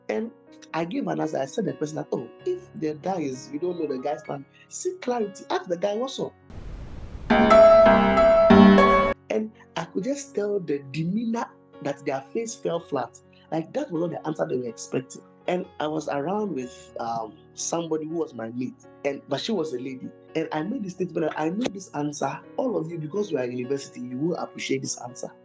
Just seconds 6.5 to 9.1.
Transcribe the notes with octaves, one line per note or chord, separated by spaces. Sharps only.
C#2
E5
C2
E5
G2
C#5